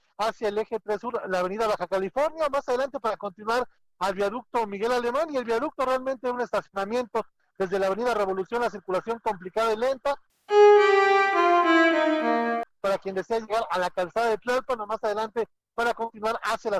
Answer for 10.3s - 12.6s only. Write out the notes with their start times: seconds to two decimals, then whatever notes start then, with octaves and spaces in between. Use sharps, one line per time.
10.50 G#4
10.78 G4
11.36 F4
11.66 E4
11.93 D#4
12.23 A#3